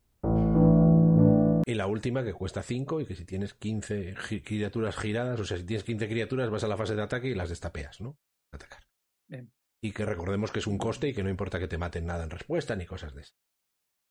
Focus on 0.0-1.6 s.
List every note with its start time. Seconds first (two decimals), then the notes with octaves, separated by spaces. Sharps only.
0.23 A1
0.54 A2 E3 D4
0.84 A1
1.15 A2 E3 D4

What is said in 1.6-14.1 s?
Y la última que cuesta 5 y que si tienes 15 criaturas giradas, o sea, si tienes 15 criaturas vas a la fase de ataque y las destapeas, ¿no? Atacar. Bien. Y que recordemos que es un coste y que no importa que te maten nada en respuesta ni cosas de eso.